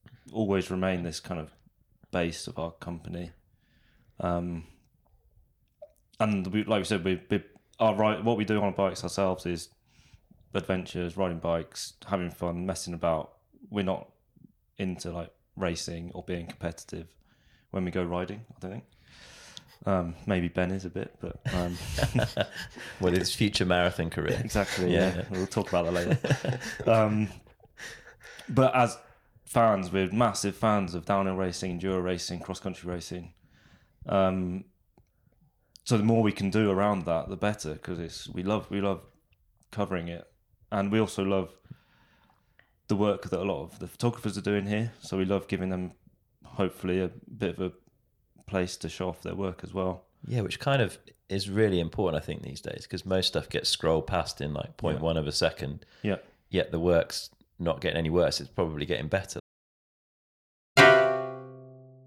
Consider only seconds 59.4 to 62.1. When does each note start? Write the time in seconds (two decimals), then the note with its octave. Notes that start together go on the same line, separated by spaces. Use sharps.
60.77 C3 F#4 G4 B4 F5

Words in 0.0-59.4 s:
always remain this kind of base of our company. Um, and we, like we said, we, we our right what we do on our bikes ourselves is adventures, riding bikes, having fun, messing about. We're not into like racing or being competitive when we go riding. I don't think. Um, maybe Ben is a bit, but um, Well, his future marathon career. exactly. Yeah. Yeah. we'll talk about that later. um, but as fans, we're massive fans of downhill racing, enduro racing, cross country racing. Um, so the more we can do around that, the better, because it's we love we love covering it, and we also love the work that a lot of the photographers are doing here. So we love giving them hopefully a bit of a place to show off their work as well. Yeah, which kind of is really important, I think, these days, because most stuff gets scrolled past in like point Yeah. one of a second. Yeah. Yet the work's not getting any worse; it's probably getting better.